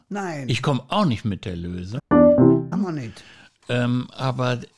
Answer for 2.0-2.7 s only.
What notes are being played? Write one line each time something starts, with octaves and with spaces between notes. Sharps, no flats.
E2 D4 D5
C3 E3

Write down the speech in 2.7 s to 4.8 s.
Kann man nicht. Ähm, aber,